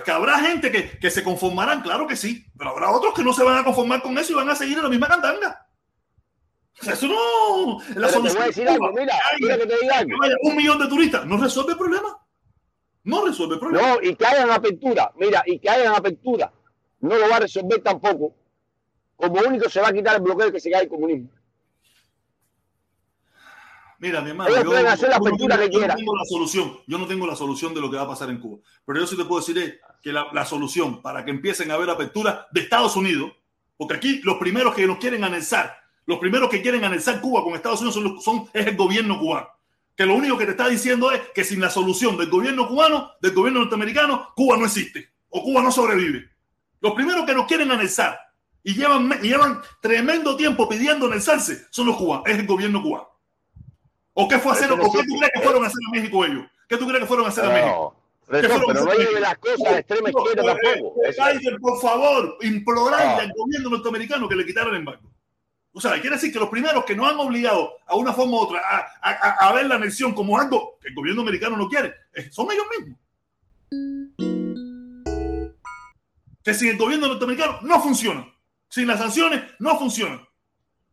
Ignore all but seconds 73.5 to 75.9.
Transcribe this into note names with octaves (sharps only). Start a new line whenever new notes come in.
C#4
F#3 A#3 D#4 F4 B4
B3
C2 E4 G#4 A4 F#5 F#6
B5 D#6 F6 C#7